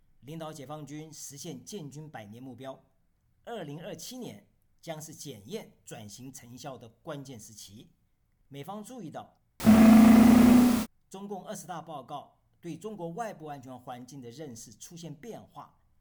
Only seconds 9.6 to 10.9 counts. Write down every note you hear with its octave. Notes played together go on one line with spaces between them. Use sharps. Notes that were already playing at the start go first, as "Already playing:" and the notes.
D1 A3 B3